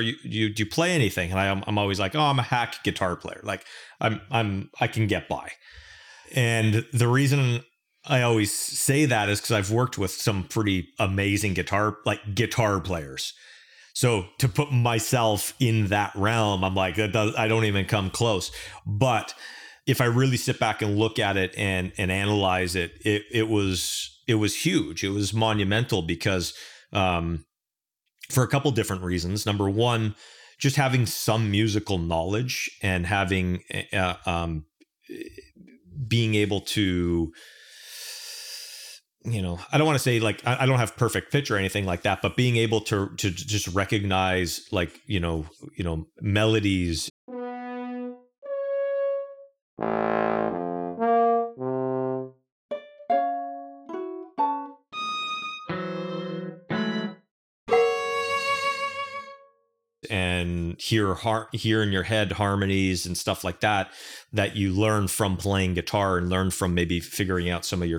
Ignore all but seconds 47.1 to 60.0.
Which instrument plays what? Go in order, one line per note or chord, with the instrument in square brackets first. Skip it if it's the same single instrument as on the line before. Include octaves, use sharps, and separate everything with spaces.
[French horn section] B3
C#5
[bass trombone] A1
F2
A#3
C3
[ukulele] D5
C#4 C#5 F5
E4 F#4
C#4 B4 A5
[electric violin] D#6
[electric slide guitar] E3 F#3 [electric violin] C5
[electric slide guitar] E3 F#3 G#3 [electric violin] A3 B5
[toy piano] G#4 A#4 F#5 [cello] C#5